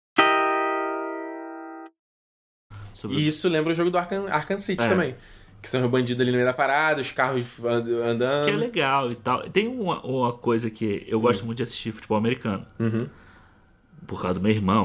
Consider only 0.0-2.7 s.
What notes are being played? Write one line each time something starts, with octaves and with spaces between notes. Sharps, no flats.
E4 G4 A#4 D#5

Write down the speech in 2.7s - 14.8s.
Sobre E isso lembra o jogo do Arkham, Arkham City É. também. Que são os bandidos ali no meio da parada, os carros and- andando. Que é legal e tal. Tem uma, uma coisa que eu gosto muito de assistir futebol americano. Uhum. Por causa do meu irmão.